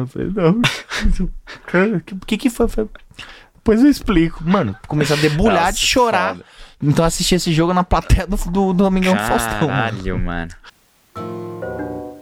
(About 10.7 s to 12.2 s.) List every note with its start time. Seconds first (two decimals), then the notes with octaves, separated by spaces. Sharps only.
11.16 A2 D#3 F3 F4 E6
11.62 D#2 B2 C5
11.79 D4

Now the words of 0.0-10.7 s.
Eu falei, não, cara, o que que foi? Eu falei, Depois eu explico. Mano, comecei a debulhar de Nossa, chorar. foda. Então assisti esse jogo na plateia do, do, do Domingão do Faustão. Caralho, mano.